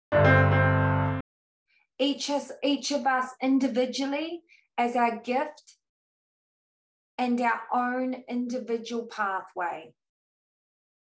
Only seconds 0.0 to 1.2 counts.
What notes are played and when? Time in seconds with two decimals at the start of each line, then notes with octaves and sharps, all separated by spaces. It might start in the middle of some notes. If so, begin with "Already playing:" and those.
0.12 G1 G2 D3 D4
0.25 C4
0.51 C4